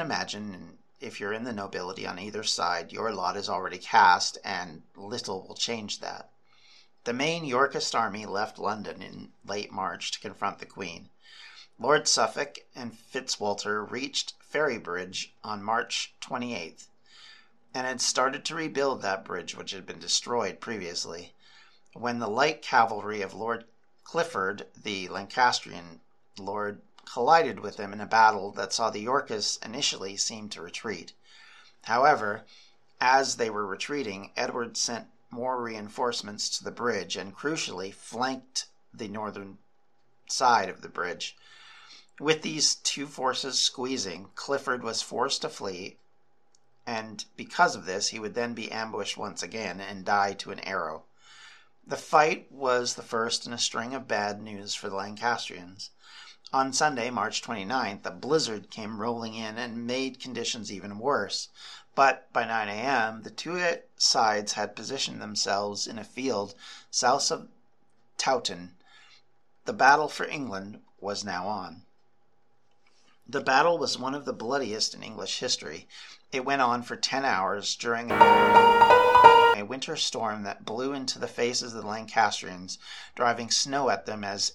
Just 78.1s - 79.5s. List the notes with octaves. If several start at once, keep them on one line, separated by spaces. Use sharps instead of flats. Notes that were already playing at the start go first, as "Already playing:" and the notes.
Already playing: A#1 G#2 D#3
A#4 A#5
A#4 A#5
A#5
B4 B5
B5
A#4 A#5